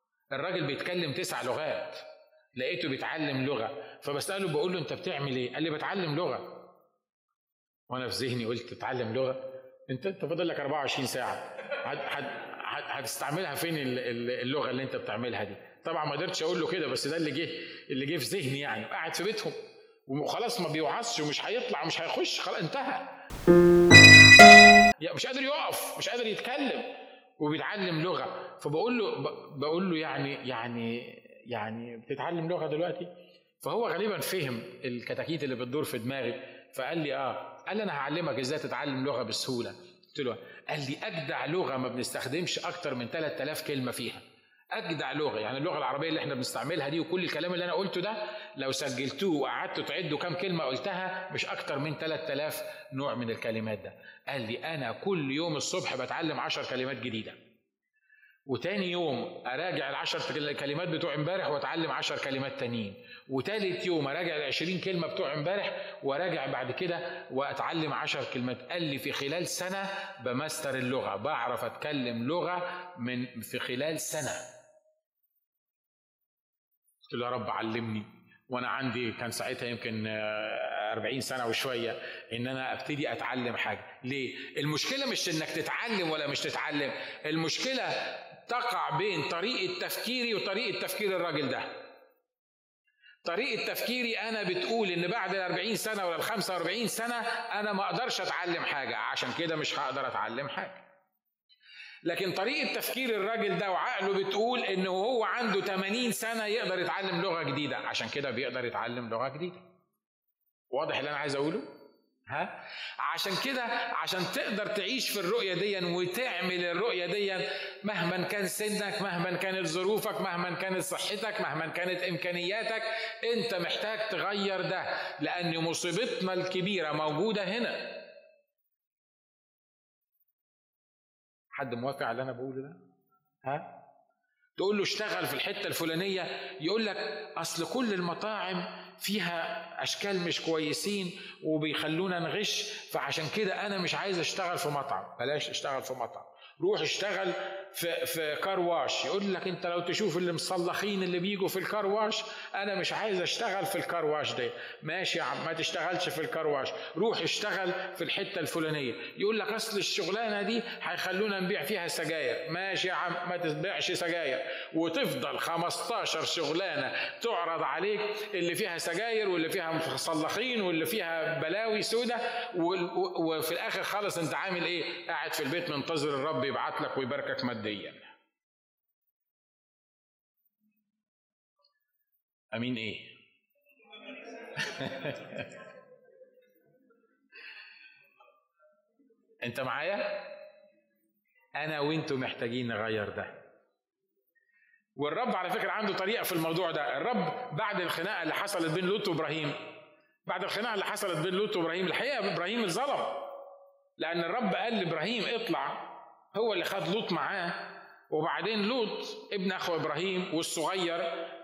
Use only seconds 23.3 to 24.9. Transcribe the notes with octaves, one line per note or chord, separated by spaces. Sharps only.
F3
G#1 B6 D#7
G#3 F5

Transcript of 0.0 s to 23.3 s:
الراجل بيتكلم تسع لغات. لقيته بيتعلم لغة. فبسأله بقول له أنت بتعمل إيه؟ قال لي بتعلم لغة. وأنا في ذهني قلت تتعلم لغة؟ أنت أنت فاضل لك 24 ساعة. هتستعملها فين اللغة اللي أنت بتعملها دي؟ طبعا ما قدرتش أقول له كده بس ده اللي جه اللي جه في ذهني يعني. قاعد في بيتهم. وخلاص ما بيوعظش ومش هيطلع مش هيخش خلاص انتهى.